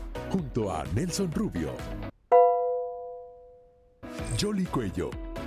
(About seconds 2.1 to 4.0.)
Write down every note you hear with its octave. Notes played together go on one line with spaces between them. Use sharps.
B4 F5 B5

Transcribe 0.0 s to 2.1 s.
Junto a Nelson Rubio,